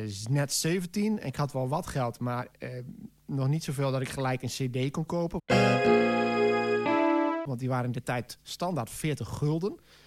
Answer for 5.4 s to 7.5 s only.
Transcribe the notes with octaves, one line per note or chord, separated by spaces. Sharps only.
B2 G3 G#4 B4 C5 F5 G#6 D#7
A#1
D4 E4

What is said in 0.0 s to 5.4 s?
net 17 en ik had wel wat geld... maar nog niet zoveel dat ik gelijk een cd kon kopen...